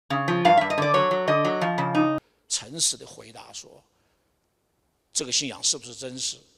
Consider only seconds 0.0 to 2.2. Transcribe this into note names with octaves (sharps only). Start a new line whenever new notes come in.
C#3
F3
G2 F5
G2 E5
D#5
D3 D5
F#3 C#5
F#3
D3 D#5
F#3
F3
C#3
D#4